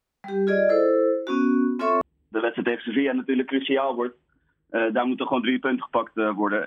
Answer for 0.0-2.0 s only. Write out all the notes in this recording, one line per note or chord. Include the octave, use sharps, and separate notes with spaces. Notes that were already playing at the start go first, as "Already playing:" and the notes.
G3 G4
F4 G#4 D5 D#5
E4 A4 C5
B3 C#4 F#4
C4 F4 A4 C#5 E5 C#6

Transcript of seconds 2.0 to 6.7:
de wedstrijd tegen Sevilla natuurlijk cruciaal wordt. daar moeten gewoon drie punten gepakt worden.